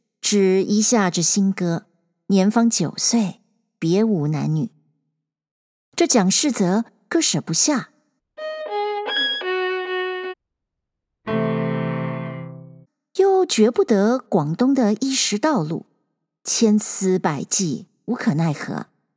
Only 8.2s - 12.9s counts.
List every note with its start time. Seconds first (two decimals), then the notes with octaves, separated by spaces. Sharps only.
8.39 D#5
8.69 G#4
9.09 G#6
9.44 F#4
9.87 F#4
11.27 C3 E3 A3